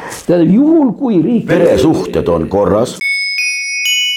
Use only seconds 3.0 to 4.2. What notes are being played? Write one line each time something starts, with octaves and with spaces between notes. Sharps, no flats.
C#7
D#7
F#7